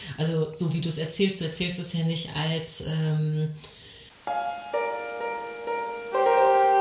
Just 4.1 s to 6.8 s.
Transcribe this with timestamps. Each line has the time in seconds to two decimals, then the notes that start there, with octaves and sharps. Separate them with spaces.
4.27 F5 G#5
4.73 A#4 D5
5.20 A#4
5.67 A#4
6.14 G4 C5
6.26 A#4
6.37 C5